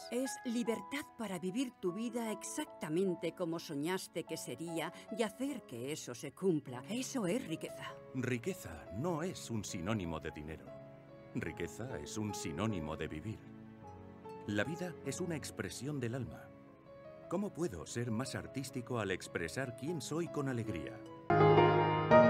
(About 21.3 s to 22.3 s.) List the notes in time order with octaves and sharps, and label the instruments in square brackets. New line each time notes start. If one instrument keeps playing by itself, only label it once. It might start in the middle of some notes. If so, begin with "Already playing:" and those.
Already playing: [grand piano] G#2 D#3 F4 G#4
G#4
F4 A#4
A#2 F3 A#4 D#5